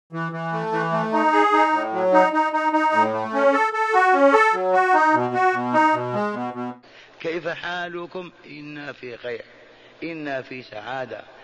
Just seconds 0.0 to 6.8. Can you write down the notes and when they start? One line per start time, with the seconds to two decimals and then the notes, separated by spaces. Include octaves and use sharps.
0.13 E3
0.32 E3
0.52 A3
0.72 E3
0.92 A3
1.13 D#4
1.32 G#4
1.53 D#4
1.73 A2
1.93 F#3
2.13 D#4
2.33 D#4
2.53 D#4
2.73 D#4
2.93 A2
3.13 A3
3.33 C#4
3.53 A4
3.73 A4
3.93 F#4
4.13 C#4
4.33 A4
4.53 F#3
4.73 F#4
4.94 D#4
5.14 B2
5.34 F#4
5.54 B2
5.74 D#4
5.93 B2
6.13 G#3
6.34 B2
6.54 B2